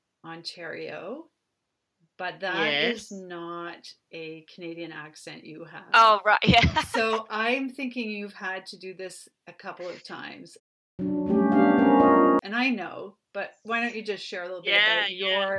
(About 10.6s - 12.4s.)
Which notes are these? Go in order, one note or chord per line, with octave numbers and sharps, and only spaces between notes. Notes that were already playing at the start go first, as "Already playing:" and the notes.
F#3 D4
G3 A3 C#4 G4
B3 D4 G4 F5
C4 C#4 G4 A#4
F4 A#4 C#5 D#5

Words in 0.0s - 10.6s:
ontario but that yes. is not a Canadian accent you have. Oh, right. Yeah. so I'm thinking you've had to do this a couple of times.